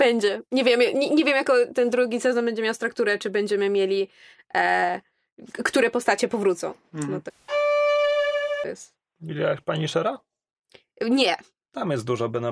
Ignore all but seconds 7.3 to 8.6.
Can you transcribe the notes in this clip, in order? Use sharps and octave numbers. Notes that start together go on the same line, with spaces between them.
D5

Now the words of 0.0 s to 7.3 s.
będzie. Nie wiem, nie, nie wiem, jak ten drugi sezon będzie miał strukturę, czy będziemy mieli e, które postacie powrócą. Mhm. No to